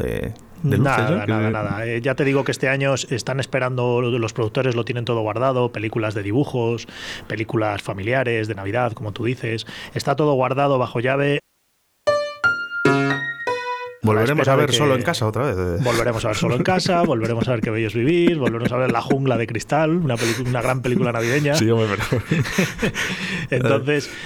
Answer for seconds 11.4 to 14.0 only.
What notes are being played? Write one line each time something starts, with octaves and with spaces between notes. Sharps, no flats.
D5
F6
C#3
A#6
B4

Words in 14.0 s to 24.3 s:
Volveremos a, ver solo en casa otra vez. Volveremos a ver solo en casa, volveremos a ver Qué bellos vivir, volveremos a ver La jungla de cristal, una, una gran película navideña. Sí, hombre, pero... entonces,